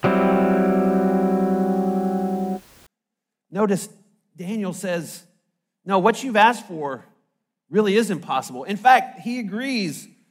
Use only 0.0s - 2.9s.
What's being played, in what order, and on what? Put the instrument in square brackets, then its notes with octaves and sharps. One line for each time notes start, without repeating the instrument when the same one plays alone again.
[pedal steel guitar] F#3 G3 C4 E4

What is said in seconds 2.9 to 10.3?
Notice Daniel says, No, what you've asked for really is impossible. In fact, he agrees